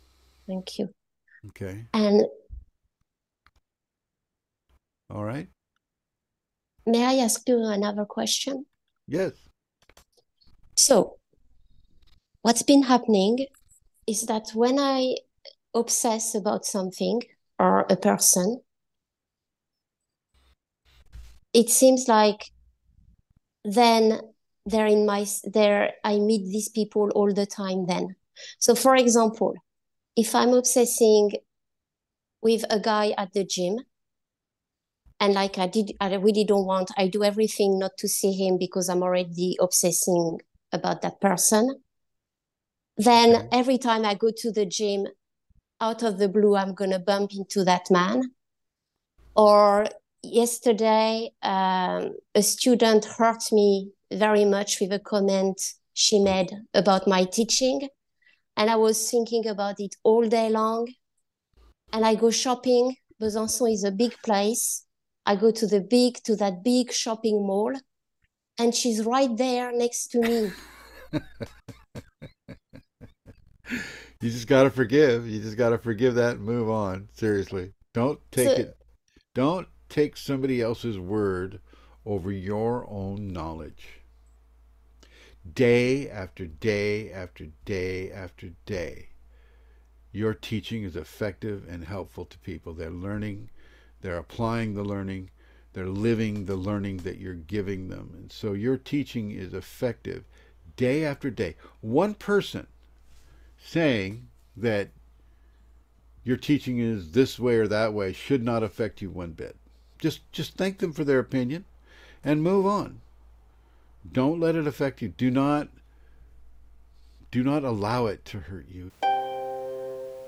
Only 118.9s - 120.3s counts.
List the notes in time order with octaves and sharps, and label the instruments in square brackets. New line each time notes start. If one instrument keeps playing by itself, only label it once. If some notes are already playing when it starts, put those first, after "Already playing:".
[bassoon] C3 [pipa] G5